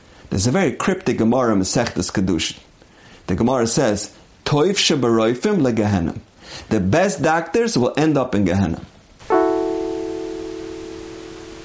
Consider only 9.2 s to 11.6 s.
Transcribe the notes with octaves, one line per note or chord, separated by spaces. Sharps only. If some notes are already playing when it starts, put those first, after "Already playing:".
E4 F#4 A4